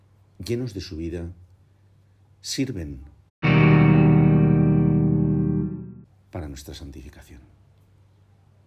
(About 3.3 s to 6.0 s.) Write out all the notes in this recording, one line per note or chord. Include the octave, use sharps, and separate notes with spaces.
D#2 B2 D#3 F#3 G3 F#4